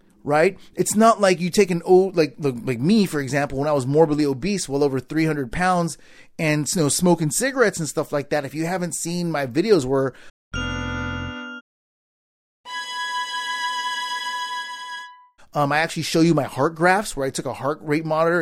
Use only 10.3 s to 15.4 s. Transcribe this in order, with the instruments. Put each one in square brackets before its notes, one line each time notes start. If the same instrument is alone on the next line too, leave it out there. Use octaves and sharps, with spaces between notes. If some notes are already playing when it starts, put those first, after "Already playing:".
[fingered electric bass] F1 [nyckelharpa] B3 D4 [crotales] F6 F7
[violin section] B5 G#6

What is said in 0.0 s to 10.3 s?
right? It's not like you take an old, like, like me, for example, when I was morbidly obese, well over 300 pounds and, you know, smoking cigarettes and stuff like that. If you haven't seen my videos where,